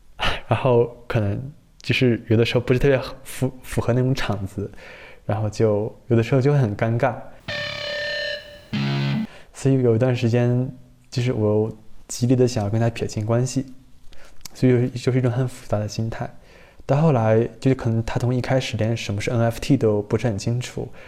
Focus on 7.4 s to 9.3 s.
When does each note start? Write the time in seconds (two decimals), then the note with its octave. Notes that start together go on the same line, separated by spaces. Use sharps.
7.49 D5 D#5
8.74 C#3 G#3